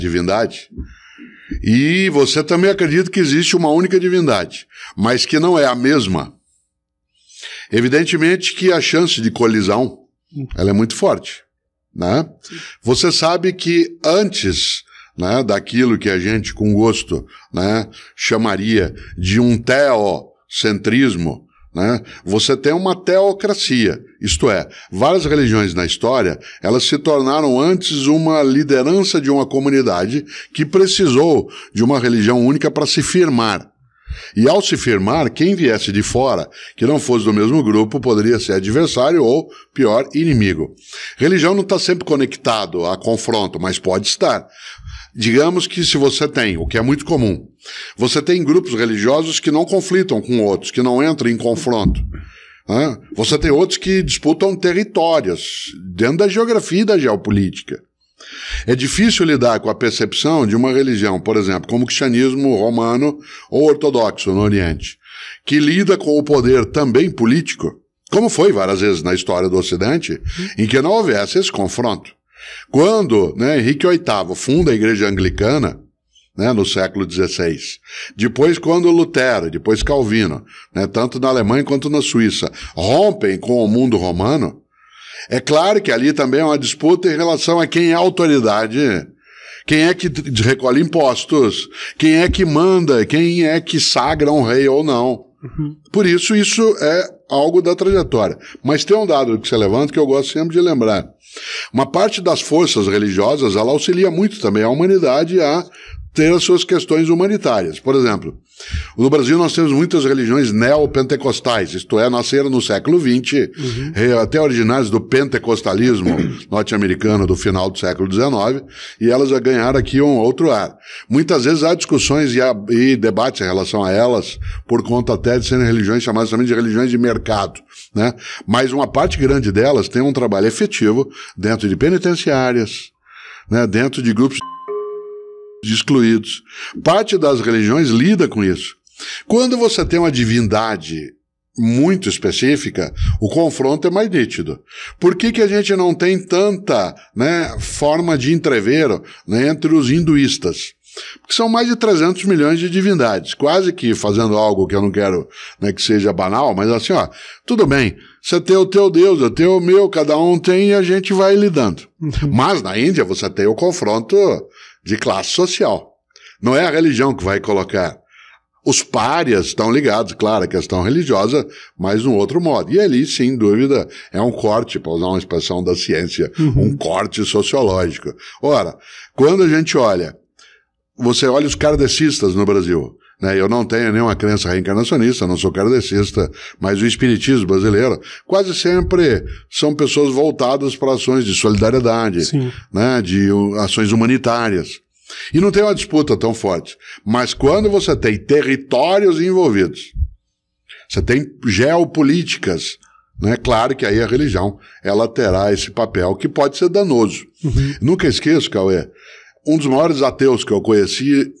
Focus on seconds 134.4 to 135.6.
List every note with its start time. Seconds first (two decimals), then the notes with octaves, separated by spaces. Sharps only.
134.41 C6
134.68 G#4